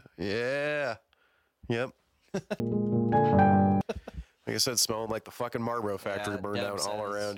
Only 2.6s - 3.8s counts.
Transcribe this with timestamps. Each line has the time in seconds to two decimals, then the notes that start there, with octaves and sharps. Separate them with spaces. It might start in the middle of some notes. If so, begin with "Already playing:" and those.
Already playing: A#2 G#3
2.72 G#3
2.92 A#2
3.12 D3 G#5
3.32 G2
3.39 G5
3.52 G2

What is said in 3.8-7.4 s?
like I said, smelling like the fucking Marlboro factory Yeah, burned Deb down all around